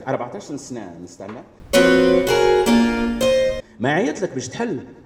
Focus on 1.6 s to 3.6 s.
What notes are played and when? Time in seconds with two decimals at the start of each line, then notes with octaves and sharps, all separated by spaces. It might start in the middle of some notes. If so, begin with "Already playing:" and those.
1.73 F3 C4 F#4 B4 C#5
2.27 F#4 G#4 A#4
2.66 A#3 D4 F4
3.21 C5 D#5